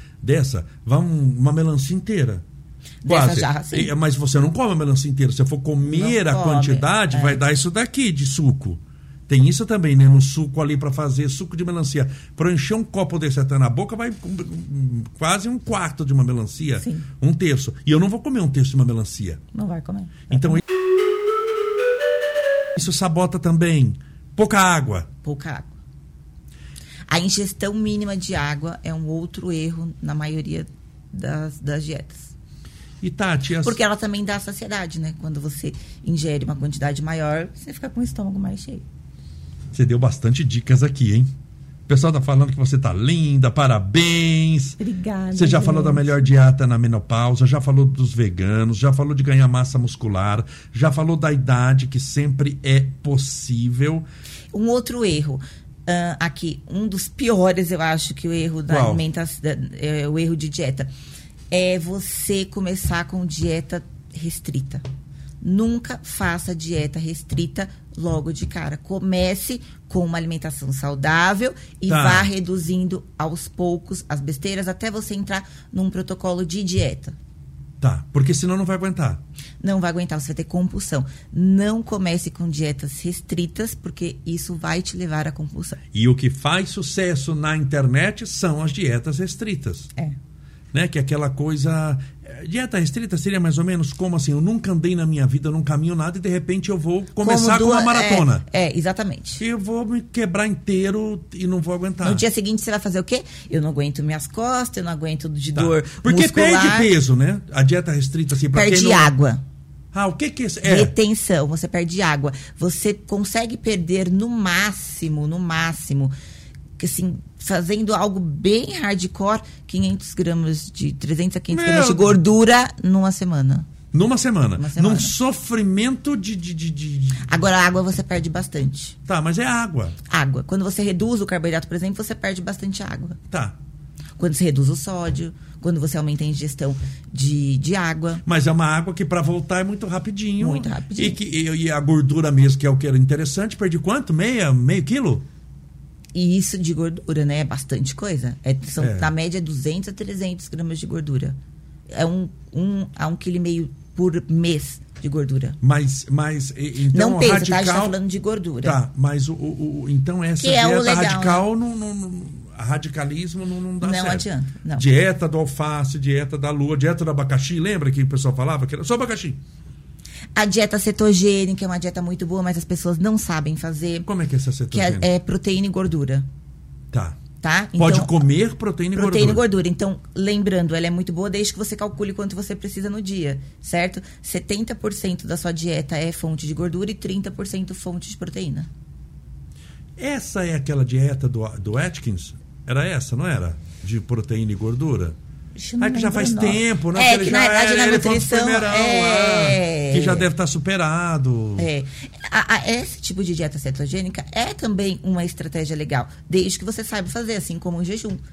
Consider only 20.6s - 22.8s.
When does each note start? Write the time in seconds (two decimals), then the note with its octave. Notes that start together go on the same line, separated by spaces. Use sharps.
20.68 F#4
20.97 G#4
21.26 A4
21.47 A4
21.55 G#4
21.78 B4
21.99 D5
22.21 D5
22.35 D5
22.43 C#5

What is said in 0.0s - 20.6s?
dessa, vai um, uma melancia inteira. Quase. Jarra, sim. Mas você não come a melancia inteira. Se for comer não a come, quantidade, é. vai dar isso daqui de suco. Tem isso também, né? No suco ali para fazer suco de melancia. Para encher um copo desse até na boca, vai quase um quarto de uma melancia. Sim. Um terço. E eu não vou comer um terço de uma melancia. Não vai comer. Vai então comer.